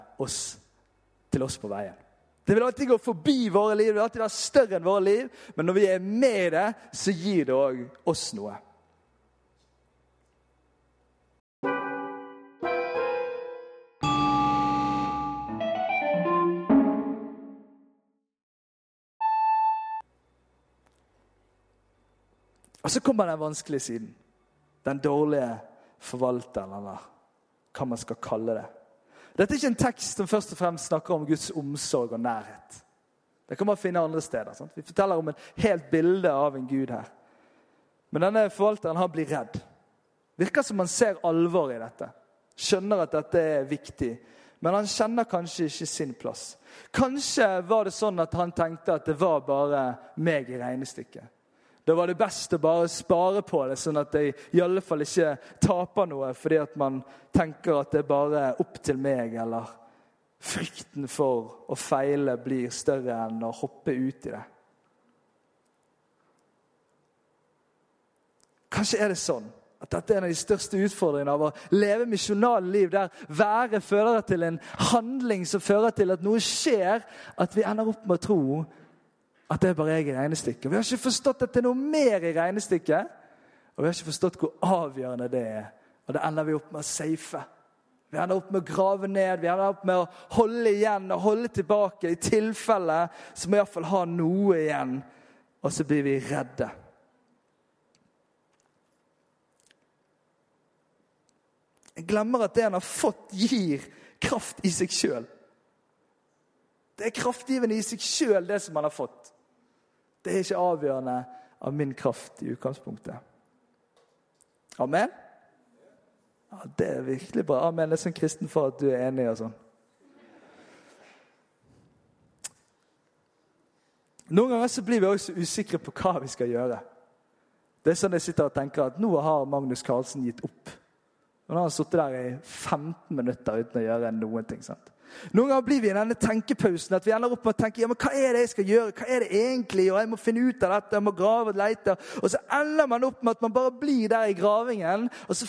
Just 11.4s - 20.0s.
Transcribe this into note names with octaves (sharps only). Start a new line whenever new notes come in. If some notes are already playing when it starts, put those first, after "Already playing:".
C#4 G4 B4
F4 B4 E5 G5
A#4 C5 G#5
C2 D3 G#5 D6 E7
A2
E5
F#5
G5
D4
F3
F4
G#3 A3 C#4
A5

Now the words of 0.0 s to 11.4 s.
oss, til oss på veien. Det vil alltid gå forbi våre liv, det vil alltid være større enn våre liv. Men når vi er med i det, så gir det òg oss noe.